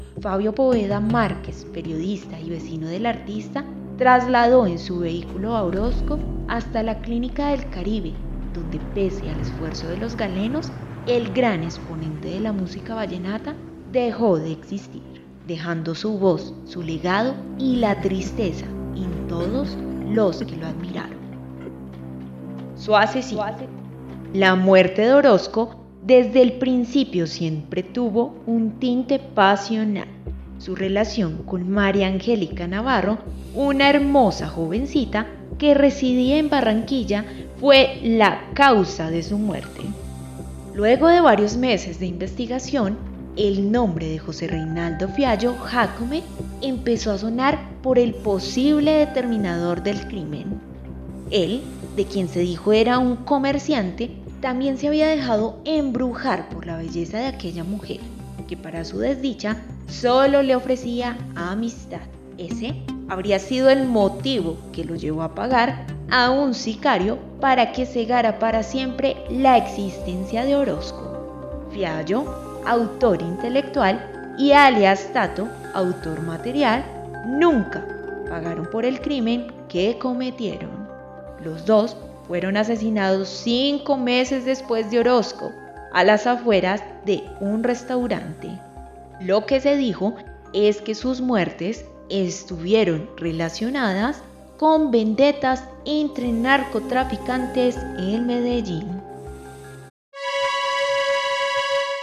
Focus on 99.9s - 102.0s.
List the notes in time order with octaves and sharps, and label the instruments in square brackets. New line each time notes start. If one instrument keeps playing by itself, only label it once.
[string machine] C#5 B5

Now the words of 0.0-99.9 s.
Fabio Poveda Márquez, periodista y vecino del artista, trasladó en su vehículo a Orozco hasta la Clínica del Caribe, donde pese al esfuerzo de los galenos, el gran exponente de la música vallenata dejó de existir. dejando su voz, su legado y la tristeza todos los que lo admiraron. Su asesino. La muerte de Orozco desde el principio siempre tuvo un tinte pasional. Su relación con María Angélica Navarro, una hermosa jovencita que residía en Barranquilla, fue la causa de su muerte. Luego de varios meses de investigación, el nombre de José Reinaldo Fiallo Jacome empezó a sonar por el posible determinador del crimen. Él, de quien se dijo era un comerciante, también se había dejado embrujar por la belleza de aquella mujer, que para su desdicha solo le ofrecía amistad. Ese habría sido el motivo que lo llevó a pagar a un sicario para que cegara para siempre la existencia de Orozco. Fiallo autor intelectual, y alias Tato, autor material, nunca pagaron por el crimen que cometieron. Los dos fueron asesinados cinco meses después de Orozco, a las afueras de un restaurante. Lo que se dijo es que sus muertes estuvieron relacionadas con vendetas entre narcotraficantes en Medellín.